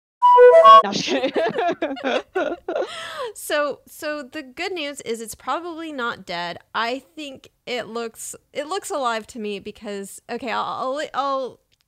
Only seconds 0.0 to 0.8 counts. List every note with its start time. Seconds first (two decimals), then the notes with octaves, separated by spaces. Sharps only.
0.23 B5
0.37 B4
0.52 E5
0.64 C#6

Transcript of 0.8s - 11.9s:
No, so so the good news is it's probably not dead. I think it looks it looks alive to me because okay, I'll I'll, I'll